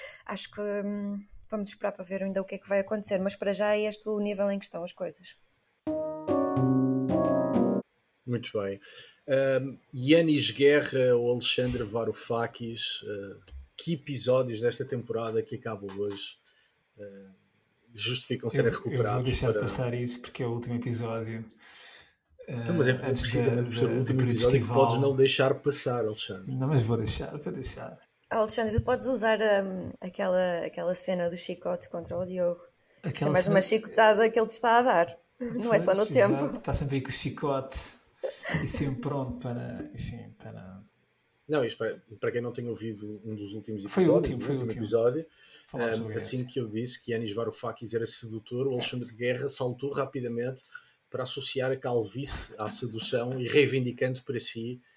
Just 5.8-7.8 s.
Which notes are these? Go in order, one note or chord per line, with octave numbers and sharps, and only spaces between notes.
D#4
C#4 D#4 F#4 D5
C3
F#3 C4 D#4 E4 C#5
C#4 D#4
G3 A#3 B3 F4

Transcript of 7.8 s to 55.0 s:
Muito bem. Um, Yanis Guerra ou Alexandre Varoufakis, uh, que episódios desta temporada que acaba hoje uh, justificam serem recuperados? Eu vou deixar para... passar isso porque é o último episódio. Não, mas é precisamente por ser o último episódio que podes não deixar passar, Alexandre. Não, mas vou deixar, vou deixar. Alexandre, tu podes usar um, aquela, aquela cena do chicote contra o Diogo. Aquela Isto é mais uma chicotada que ele te está a dar. Não é só no tempo. Está sempre aí com o chicote e sempre pronto para. Enfim, para. Não, isto para, para quem não tem ouvido um dos últimos episódios, foi o último, foi o último episódio, um, assim que eu disse que Anis Varoufakis era sedutor, o Alexandre Guerra saltou rapidamente para associar a calvície à sedução e reivindicando para si